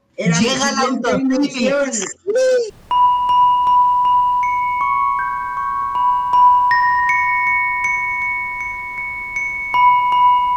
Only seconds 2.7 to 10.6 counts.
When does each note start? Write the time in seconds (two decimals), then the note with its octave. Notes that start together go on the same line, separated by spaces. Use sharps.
2.91 B5
3.29 B5
3.67 B5
4.05 B5
4.43 C#7
4.81 C#6
5.19 G6
5.57 C#6
5.95 B5
6.33 B5
6.71 A#6
7.09 C#7
7.47 C#7
7.84 C#7
8.22 C#7
8.61 C#7
8.98 C#7
9.36 C#7
9.74 B5
10.12 B5